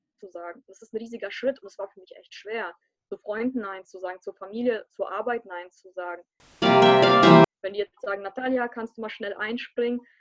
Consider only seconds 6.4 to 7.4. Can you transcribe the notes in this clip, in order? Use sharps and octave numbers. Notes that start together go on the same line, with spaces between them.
C3 G3 A#3 D5 F5
E5 G5
D5 F5
E3 G3 A#3 C5 E5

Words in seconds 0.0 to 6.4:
zu sagen. Das ist ein riesiger Schritt und es war für mich echt schwer, zu Freunden Nein zu sagen, zur Familie, zur Arbeit Nein zu sagen.